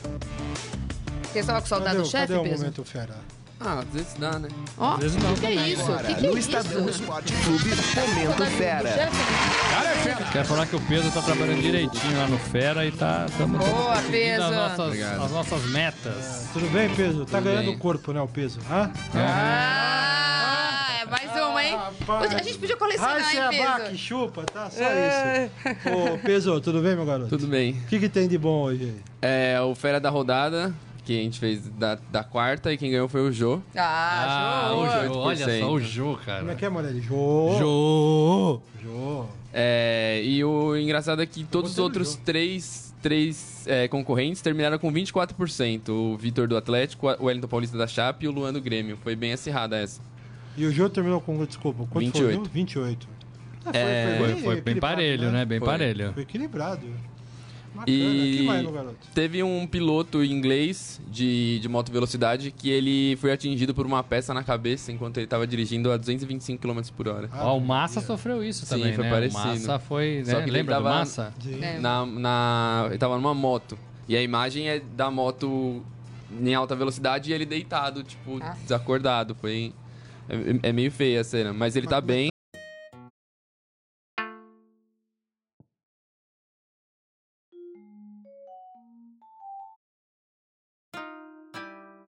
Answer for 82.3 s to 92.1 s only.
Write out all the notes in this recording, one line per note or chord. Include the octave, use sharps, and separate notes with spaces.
D#5
B2
A3 F4
F4
G#3
C#5
F#5
A#3
A5
G5
A5
D#4 F4
G3 E4 G4 G#5